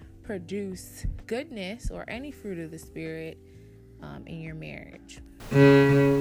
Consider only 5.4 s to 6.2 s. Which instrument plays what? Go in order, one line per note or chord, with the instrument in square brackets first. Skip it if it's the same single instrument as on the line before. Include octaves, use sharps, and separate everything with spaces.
[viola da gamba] C#3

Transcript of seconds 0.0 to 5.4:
produce goodness or any fruit of the Spirit um, in your marriage.